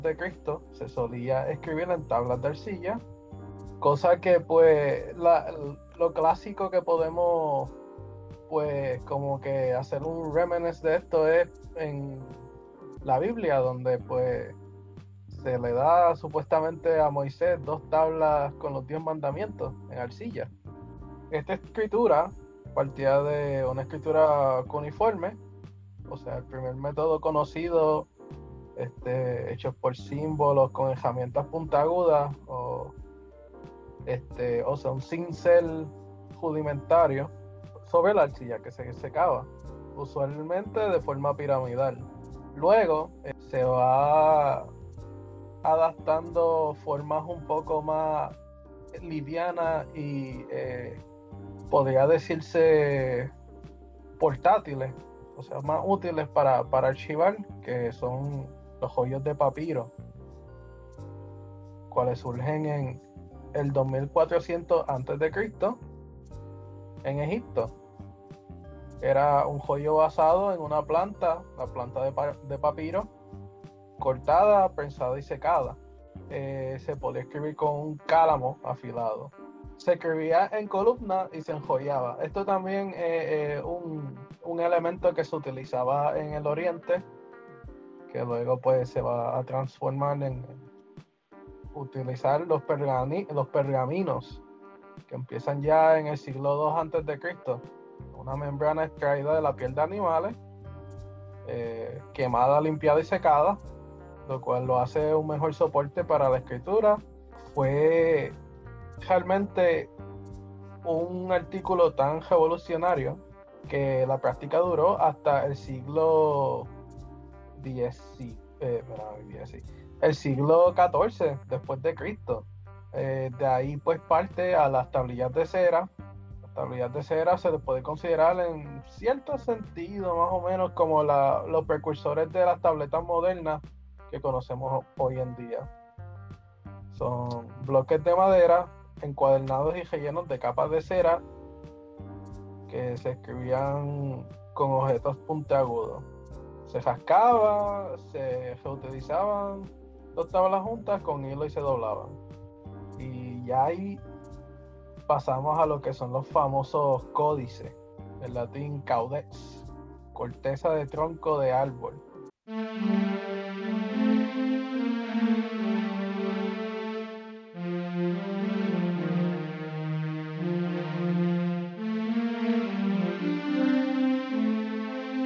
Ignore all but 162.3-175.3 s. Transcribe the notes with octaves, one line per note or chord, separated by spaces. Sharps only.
A3
G3
A3
C4
C4
A#3
A3
A3
G3
A3
A3
F3
G3
A3
F3
D#3
D#3
F3
D#3
F3
A3
A#3
A3
G3
F3
D4
C4
A3
A3
C4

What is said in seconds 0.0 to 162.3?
de Cristo se solía escribir en tablas de arcilla, cosa que pues lo clásico que podemos pues como que hacer un reminisce de esto es en la Biblia donde pues se le da supuestamente a Moisés dos tablas con los diez mandamientos en arcilla. esta escritura partía de una escritura cuneiforme, o sea, el primer método conocido este, hecho por símbolos con herramientas puntiagudas o, este, o sea, un cincel rudimentario sobre la arcilla que se secaba, usualmente de forma piramidal. Luego eh, se va adaptando formas un poco más livianas y eh, podría decirse portátiles, o sea, más útiles para, para archivar, que son los joyos de papiro, cuales surgen en el 2400 a.C. en Egipto. Era un joyo basado en una planta, la planta de, papiro, cortada, prensada y secada. Eh, se podía escribir con un cálamo afilado. Se escribía en columna y se enjollaba. Esto también es un, un elemento que se utilizaba en el oriente, que luego pues se va a transformar en utilizar los, los pergaminos que empiezan ya en el siglo II antes de Cristo una membrana extraída de la piel de animales, eh, quemada, limpiada y secada, lo cual lo hace un mejor soporte para la escritura. Fue realmente un artículo tan revolucionario que la práctica duró hasta el siglo X, eh, el siglo XIV después de Cristo. Eh, de ahí pues parte a las tablillas de cera, tablillas de cera se les puede considerar en cierto sentido más o menos como los precursores de las tabletas modernas que conocemos hoy en día. Son bloques de madera encuadernados y rellenos de capas de cera que se escribían con objetos puntiagudos. Se rascaba, se reutilizaban dos tablas juntas con hilo y se doblaban. Y ya hay pasamos a lo que son los famosos códices, en latín caudex, corteza de tronco de árbol.